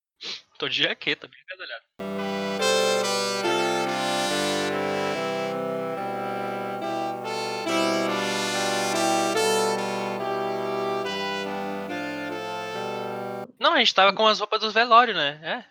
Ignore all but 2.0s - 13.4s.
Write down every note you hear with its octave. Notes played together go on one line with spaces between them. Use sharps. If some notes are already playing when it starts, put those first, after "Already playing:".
Already playing: G2 E3 G3
G4 B4
B2 G3 A4 C5
G4 B4
C3 G3 F4 A4
D4 F4
G2 D3 G3
C4 E4
C3 E3 G3
C4 E4
B2 G3
B2 G3 E4 G4
F4 A4
B2 G3 C4 E4
D4 F4
B2 G3
E4 G4
B2 G3 F4 A4
F4 A4
B2 G3 E4 G4
G2 E3 G3 G4 B4
B3 D4
A2 F3 D4 F4
F4 A4
B2 G3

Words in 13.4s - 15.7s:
Não, a gente tava com as roupas dos velórios, né?